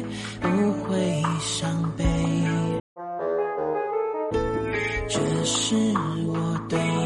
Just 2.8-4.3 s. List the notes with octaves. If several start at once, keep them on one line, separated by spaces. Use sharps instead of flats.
F3
E2
G#4
D#2
G#4
A4
D#4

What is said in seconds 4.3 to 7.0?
这是我对